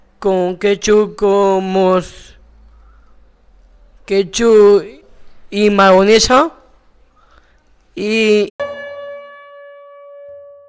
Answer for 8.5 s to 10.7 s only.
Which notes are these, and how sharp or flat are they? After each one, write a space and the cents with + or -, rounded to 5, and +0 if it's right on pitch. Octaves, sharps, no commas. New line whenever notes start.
C#5 +45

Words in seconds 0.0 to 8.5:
con ketchup con mos, ketchup y mayonesa y,